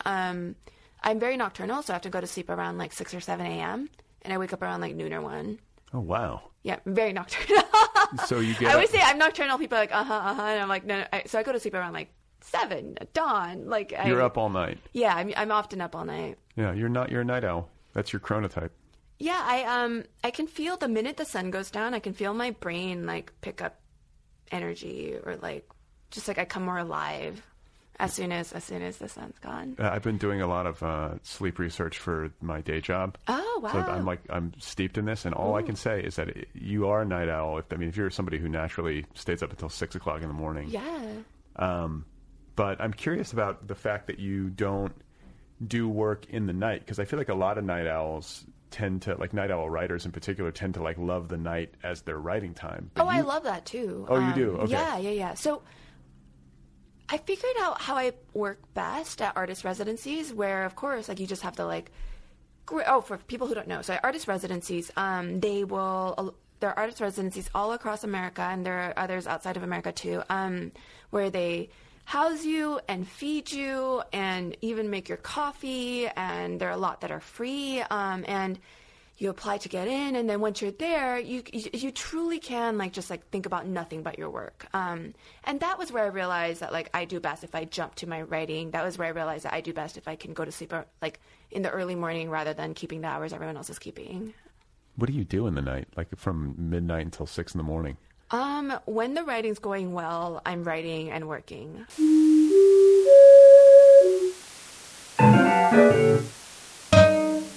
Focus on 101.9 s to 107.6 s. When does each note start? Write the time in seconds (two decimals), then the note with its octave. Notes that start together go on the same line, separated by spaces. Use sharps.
101.98 D#4
102.49 G4
103.05 C#5
104.02 F#4
105.19 B2 D3 G3 G#3 B4 A5
105.33 G3 C4 D#4 F4 C#5 F5
105.45 F#3 G4 B4 F5 F#5 A5
105.71 A#3 G4 G#4 B4 D5 E5
105.90 A#2 D3 G4 A4 C#5
106.93 D#4